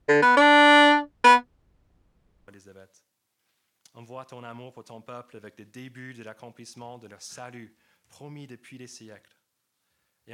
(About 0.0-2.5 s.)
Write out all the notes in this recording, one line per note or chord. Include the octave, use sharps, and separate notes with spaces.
D3
B3
D4
B3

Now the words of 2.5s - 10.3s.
Élisabeth. Envoie ton amour pour ton peuple avec le début de l'accomplissement de leur salut promis depuis des siècles. Et